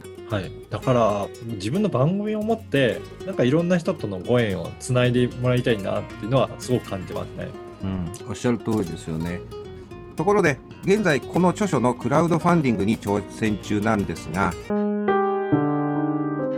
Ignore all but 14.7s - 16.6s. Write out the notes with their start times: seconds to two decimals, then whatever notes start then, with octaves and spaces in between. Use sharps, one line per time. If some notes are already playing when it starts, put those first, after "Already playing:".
Already playing: G#3
15.08 G4
15.52 D3
15.95 D#4
16.39 C4